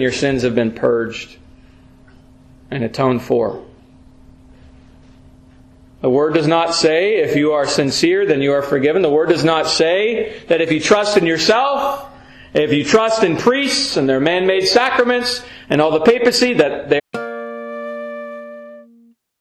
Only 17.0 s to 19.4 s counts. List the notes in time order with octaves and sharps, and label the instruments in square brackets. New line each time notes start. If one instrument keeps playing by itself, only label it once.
[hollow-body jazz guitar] A#3 [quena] D5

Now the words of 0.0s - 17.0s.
Your sins have been purged and atoned for. The Word does not say if you are sincere, then you are forgiven. The Word does not say that if you trust in yourself, if you trust in priests and their man-made sacraments and all the papacy, that they